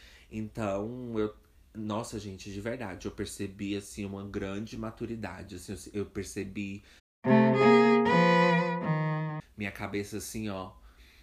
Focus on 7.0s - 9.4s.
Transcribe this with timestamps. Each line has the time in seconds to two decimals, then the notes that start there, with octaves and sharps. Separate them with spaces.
7.24 C3 A3
7.56 A#3 G#4
8.06 F3 B4
8.82 D#3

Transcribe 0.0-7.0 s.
Então, eu, Nossa, gente, de verdade, eu percebi, assim, uma grande maturidade. Assim, eu percebi